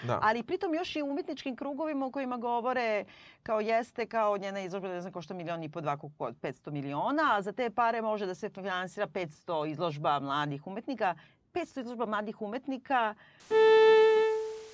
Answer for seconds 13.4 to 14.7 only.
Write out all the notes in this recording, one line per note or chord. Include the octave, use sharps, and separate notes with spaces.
A4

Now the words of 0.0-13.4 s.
Da. Ali pritom još i umetničkim krugovima u kojima govore kao jeste, kao njena izložba, ne znam košta milion i po dva, koliko 500 miliona, a za te pare može da se finansira 500 izložba mladih umetnika. 500 izložba mladih umetnika